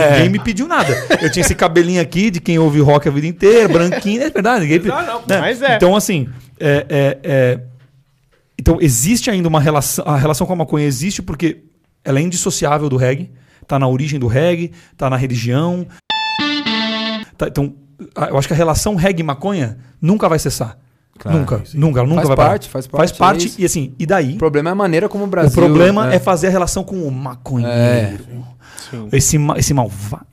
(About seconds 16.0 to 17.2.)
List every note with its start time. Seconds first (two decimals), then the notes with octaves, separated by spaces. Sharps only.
16.11 A5
16.40 D4
16.66 A3